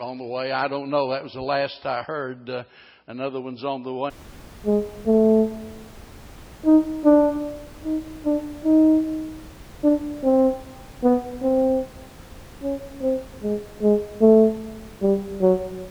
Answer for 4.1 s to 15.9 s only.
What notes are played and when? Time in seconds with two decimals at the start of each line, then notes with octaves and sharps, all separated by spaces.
4.66 G#3
5.06 A3
6.65 D#4
7.05 D4
7.84 D#4
8.25 D4
8.65 D#4
9.84 D4
10.24 C4
11.03 B3
11.42 C4
12.63 C#4
13.02 C4
13.43 G#3
13.82 G#3
14.21 A3
15.02 G3
15.42 F#3